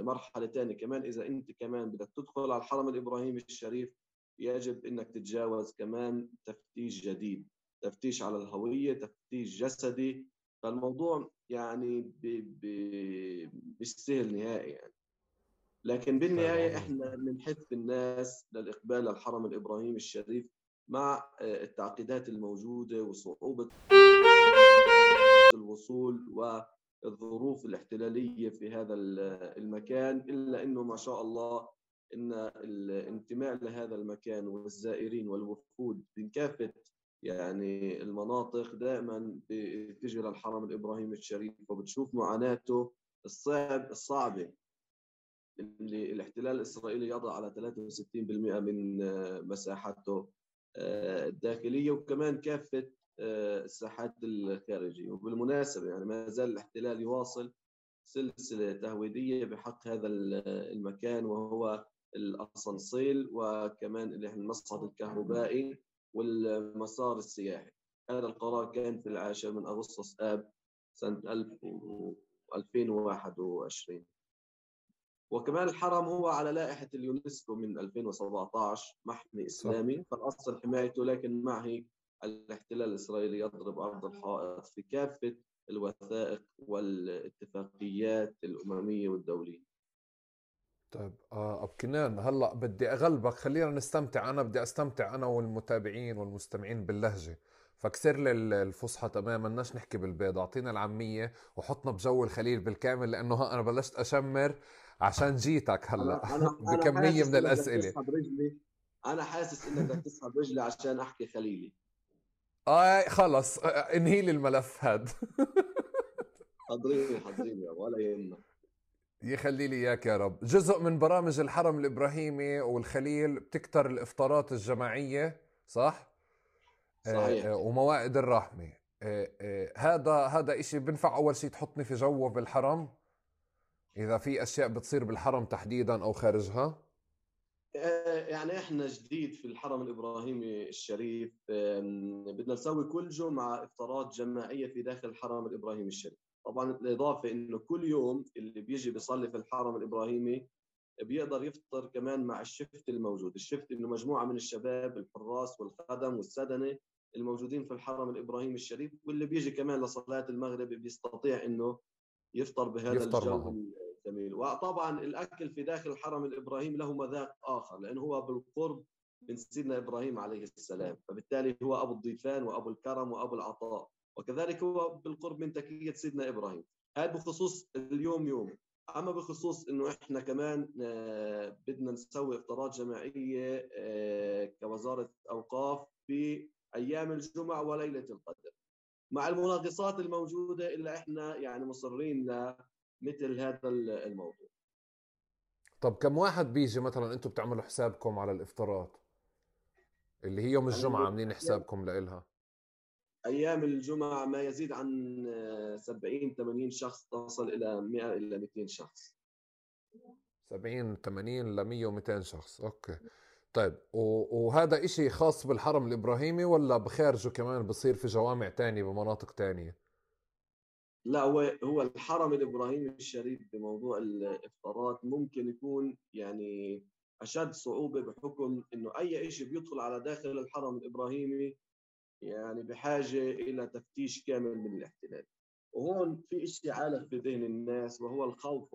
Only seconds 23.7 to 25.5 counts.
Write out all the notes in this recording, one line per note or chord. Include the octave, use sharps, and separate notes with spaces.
G4
A#4
C5
A#4
C5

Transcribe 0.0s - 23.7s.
مرحلة ثانية كمان إذا أنت كمان بدك تدخل على الحرم الابراهيمي الشريف يجب إنك تتجاوز كمان تفتيش جديد، تفتيش على الهوية، تفتيش جسدي، فالموضوع يعني مش سهل نهائي يعني. لكن بالنهاية إحنا بنحث الناس للإقبال للحرم الإبراهيمي الشريف مع آه، التعقيدات الموجودة وصعوبة